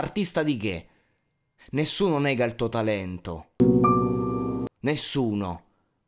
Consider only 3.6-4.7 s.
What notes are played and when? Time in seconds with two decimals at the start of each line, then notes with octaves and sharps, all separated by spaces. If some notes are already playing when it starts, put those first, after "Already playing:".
Already playing: C2 A#2 F#3 B3
3.84 D6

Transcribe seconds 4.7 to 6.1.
Nessuno.